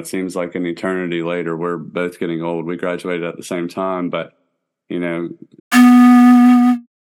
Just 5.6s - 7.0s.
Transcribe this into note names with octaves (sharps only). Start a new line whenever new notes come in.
B3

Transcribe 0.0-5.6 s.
it seems like an eternity later. We're both getting old. We graduated at the same time, but, you know,